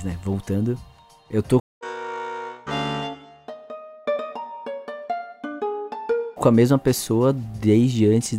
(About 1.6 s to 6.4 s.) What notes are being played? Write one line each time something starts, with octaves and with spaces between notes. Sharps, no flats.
B2 A#4
D2 G2 C#4 A4 F5
D#5
D#5
D5
D#5
A#5
C#5
D5
F5
D4
G#4
A5
A#4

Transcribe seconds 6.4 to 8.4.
com a mesma pessoa desde antes